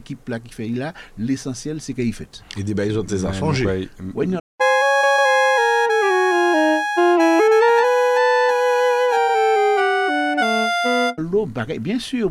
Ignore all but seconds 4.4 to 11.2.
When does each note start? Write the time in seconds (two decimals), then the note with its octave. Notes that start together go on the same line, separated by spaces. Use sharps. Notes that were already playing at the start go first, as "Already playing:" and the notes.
4.60 C5 G#5
4.82 C#5
5.03 C#5
5.18 C#5
5.25 C5
5.58 A#4
5.89 A4 G#5
6.02 G4
6.10 F#4
6.32 F4
6.54 D#4
6.97 F4
7.18 E4 G#5
7.40 A4
7.51 G#5
7.60 A#4 A5
7.67 G#5
7.77 A5
7.83 B4 G#5
8.16 A5
8.48 G#5
9.12 A#4 G5
9.29 A#4
9.35 A4
9.56 G#4
9.77 G4 F#5
10.09 D4
10.37 F#5
10.41 A3 F5
10.85 B3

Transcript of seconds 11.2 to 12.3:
l'eau, bien sûr,